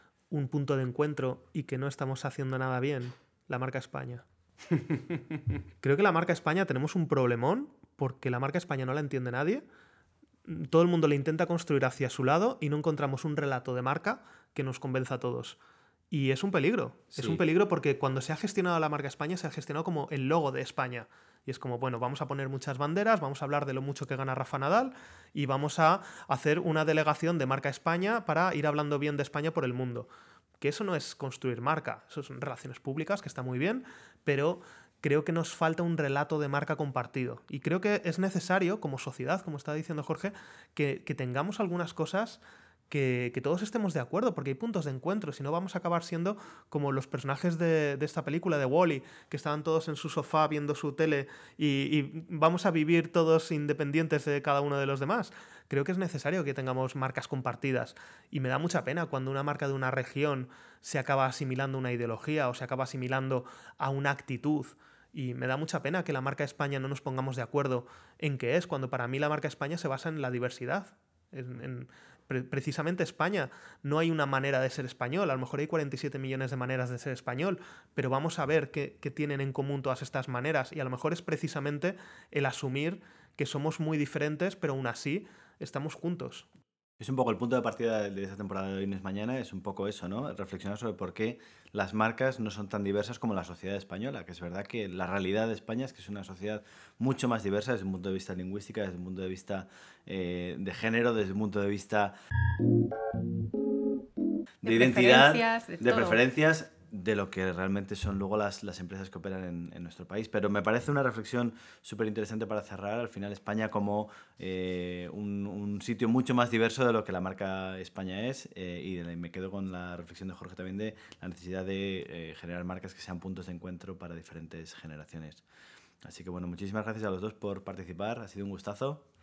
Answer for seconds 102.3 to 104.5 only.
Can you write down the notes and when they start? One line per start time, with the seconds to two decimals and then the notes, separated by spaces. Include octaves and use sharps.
102.31 F2 A#2 A#5 G#6
102.59 A#2 G#3 B3 C4 D4 F4
102.91 A4 C#5 F5 G5
103.13 G#2 F3 A#3
103.54 A3 C4 C#4 G#4
104.17 G#3 B3 D4 E4